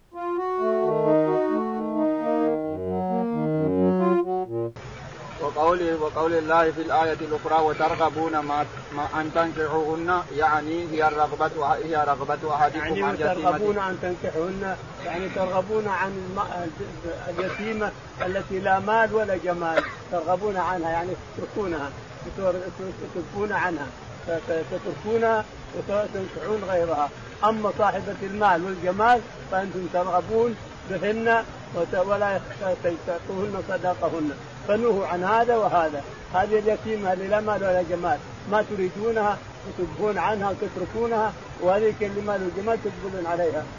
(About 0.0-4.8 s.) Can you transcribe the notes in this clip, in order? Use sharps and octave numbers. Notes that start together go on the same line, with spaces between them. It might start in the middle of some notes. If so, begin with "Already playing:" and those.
F4
F#4
A3
D#3
D#4
F#4
A3
D#3
D#4
A#3
D#3
F#2
F#3
A#3
D#3
F#2
F#3
F4
F#3
A#2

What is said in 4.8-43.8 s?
وقوله وقول الله في الآية الأخرى وترغبون ما, ما أن تنكحوهن. يعني هي الرغبة هي رغبة أحدكم يعني عن ترغبون أن تنكحوهن يعني ترغبون عن اليتيمة التي لا مال ولا جمال. ترغبون عنها يعني تتركونها. تتركون عنها. تتركونها وتنكحون غيرها. أما صاحبة المال والجمال فأنتم ترغبون بهن ولا تعطوهن صداقهن. فنوهوا عن هذا وهذا. هذه اليتيمة اللي لا مال ولا جمال. ما تريدونها وتبهون عنها وتتركونها وهذيك اللي مال والجمال تقبلون عليها.